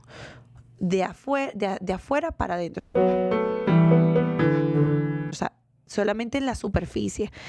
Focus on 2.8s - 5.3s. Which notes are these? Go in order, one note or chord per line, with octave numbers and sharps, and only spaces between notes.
F#3 B3
A3
E3 G3
B3
B3
D3 E3
D3